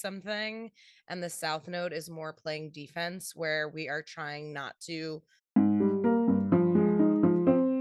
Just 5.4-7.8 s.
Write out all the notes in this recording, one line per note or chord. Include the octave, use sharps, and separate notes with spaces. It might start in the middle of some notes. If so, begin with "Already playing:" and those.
G#2
G3
A#3
G2
F3
G#3
D#4
F3
C4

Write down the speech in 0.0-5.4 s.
something and the south node is more playing defense where we are trying not to